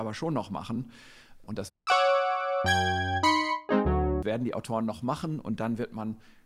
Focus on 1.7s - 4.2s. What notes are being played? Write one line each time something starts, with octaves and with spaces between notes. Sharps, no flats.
C#5 F#5 D6 E6
F#2 G5 G#6
D#4 B5 C6 C#7
G#3 C4 D#4 G#4
D2 F#3